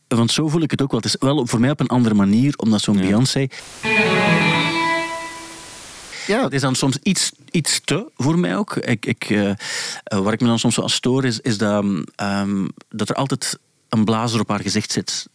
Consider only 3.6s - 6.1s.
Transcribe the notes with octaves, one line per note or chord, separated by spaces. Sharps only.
A3
G#3
F#3
G#3
E3
D4
E4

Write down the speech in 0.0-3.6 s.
Want zo voel ik het ook wel. Het is wel voor mij op een andere manier, omdat zo'n Beyoncé...